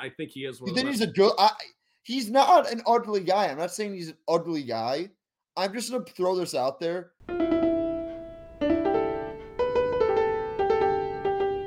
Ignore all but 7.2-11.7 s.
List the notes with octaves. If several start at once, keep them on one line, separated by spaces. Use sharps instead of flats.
F4
E4
E4
E4
D4
E4
G4
A4
B4
B4
B4
A4
G4
A4
G4
A4
G4
G4
G4